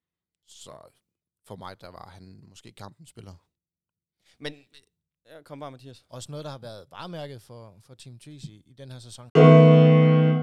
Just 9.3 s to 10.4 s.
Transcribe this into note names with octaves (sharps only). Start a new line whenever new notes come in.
D#3 A3 B3